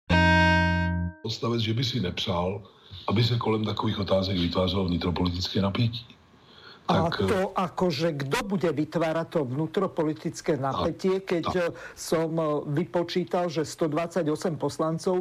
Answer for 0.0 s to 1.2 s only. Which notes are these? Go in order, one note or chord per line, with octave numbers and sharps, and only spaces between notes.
F2 D#4